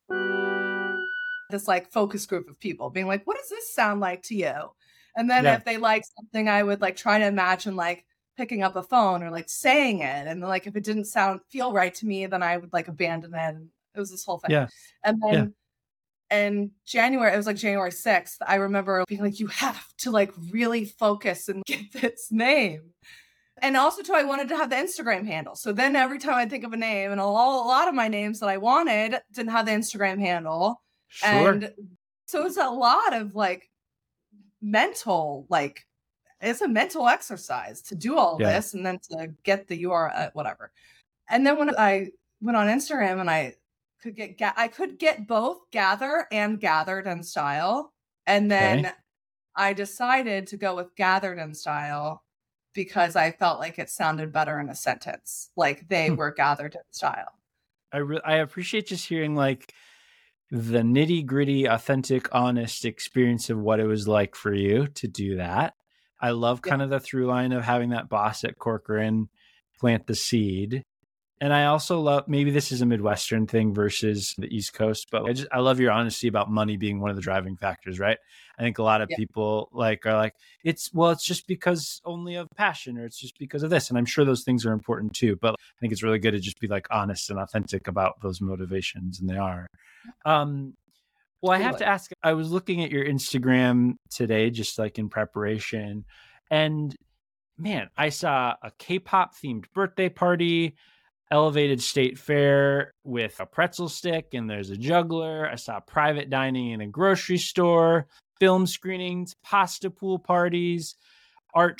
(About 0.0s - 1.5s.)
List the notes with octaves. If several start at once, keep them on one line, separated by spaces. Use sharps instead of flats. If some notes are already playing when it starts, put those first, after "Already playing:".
G3 B3 F#4 G4 F#6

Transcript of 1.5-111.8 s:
this like focus group of people being like, what does this sound like to you? And then Yeah. if they liked something, I would like try to imagine like picking up a phone or like saying it. And like if it didn't sound feel right to me, then I would like abandon it. And it was this whole thing. Yeah. And then in January, it was like January 6th. I remember being like, you have to like really focus and get this name. And also, too, I wanted to have the Instagram handle. So then every time I think of a name, and a lot of my names that I wanted didn't have the Instagram handle. Sure. And so it's a lot of like mental, like, it's a mental exercise to do all Yeah. this and then to get the URL, uh, whatever. And then when I went on Instagram and I could get, ga- I could get both gather and gathered in style. And then Okay. I decided to go with gathered in style because I felt like it sounded better in a sentence, like they Hmm. were gathered in style. I re- I appreciate just hearing like the nitty gritty, authentic, honest experience of what it was like for you to do that. I love Yeah. kind of the through line of having that boss at Corcoran plant the seed. And I also love maybe this is a Midwestern thing versus the East Coast, but I just I love your honesty about money being one of the driving factors, right? I think a lot of Yeah. people like are like, it's well, it's just because only of passion or it's just because of this. And I'm sure those things are important too. But I think it's really good to just be like honest and authentic about those motivations, and they are. Um, well, I have to ask. I was looking at your Instagram today, just like in preparation, and man, I saw a K-pop themed birthday party, elevated state fair with a pretzel stick, and there's a juggler. I saw private dining in a grocery store, film screenings, pasta pool parties, art